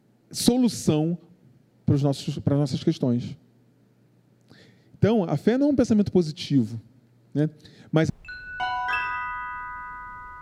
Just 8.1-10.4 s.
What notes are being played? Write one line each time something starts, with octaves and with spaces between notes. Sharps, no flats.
F#6 E7
F#5 B5 F#6
D#6 G6 G#6 B6 E7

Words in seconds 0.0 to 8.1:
solução para, os nossos, para as nossas questões. Então, a fé não é um pensamento positivo, né? mas